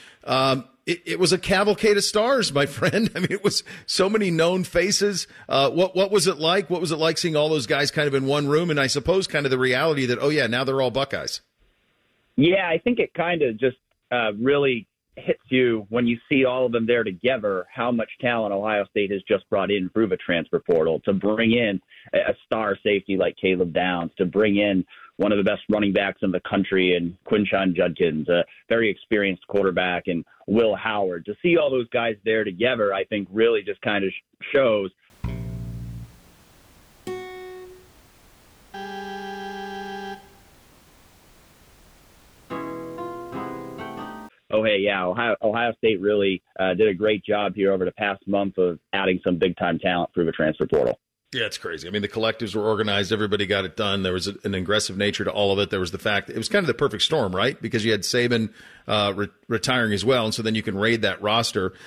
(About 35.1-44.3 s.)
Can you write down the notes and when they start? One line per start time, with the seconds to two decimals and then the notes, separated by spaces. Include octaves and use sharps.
35.24 A#1 C3
37.07 F#4
38.74 G3 G4 G#4
42.50 B2 E3 G#3 C#4
42.98 F4
43.32 C3 E3 G#3 B3
43.78 A3 F#5 G5
43.97 D4 D#4 G4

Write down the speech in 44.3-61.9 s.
oh, hey, yeah, Ohio, Ohio State really uh, did a great job here over the past month of adding some big time talent through the transfer portal. Yeah, it's crazy. I mean, the collectives were organized. Everybody got it done. There was an aggressive nature to all of it. There was the fact it was kind of the perfect storm, right? Because you had Saban uh, re- retiring as well, and so then you can raid that roster.